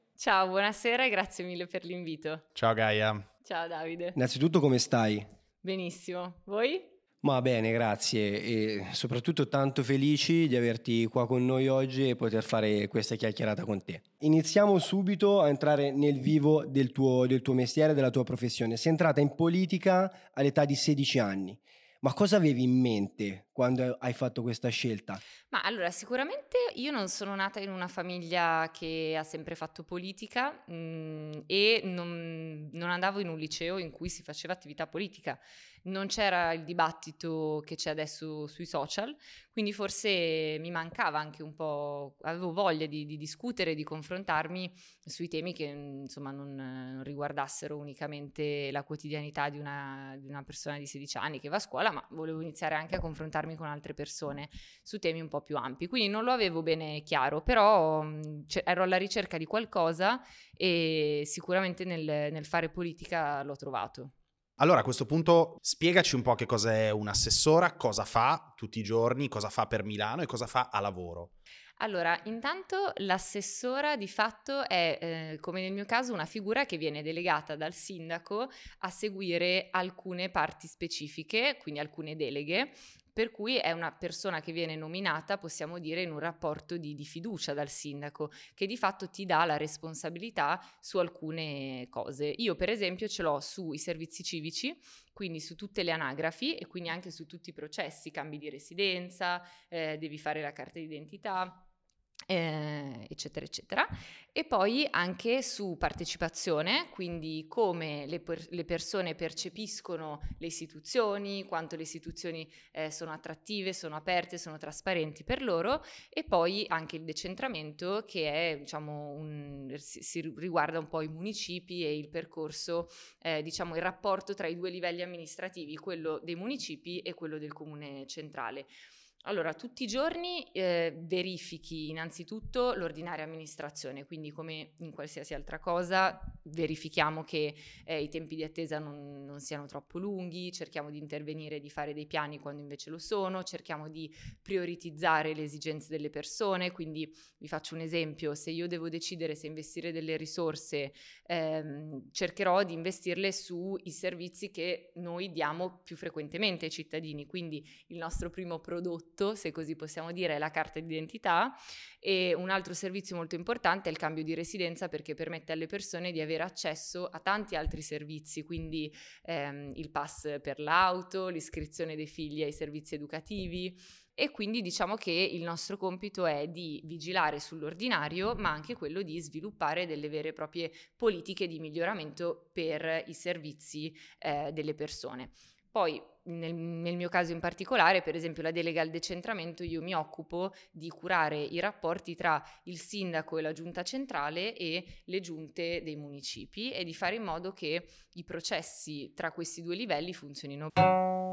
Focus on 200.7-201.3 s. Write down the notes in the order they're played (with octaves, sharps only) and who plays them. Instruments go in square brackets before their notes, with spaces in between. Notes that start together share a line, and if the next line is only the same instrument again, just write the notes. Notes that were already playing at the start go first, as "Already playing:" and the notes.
[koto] F#3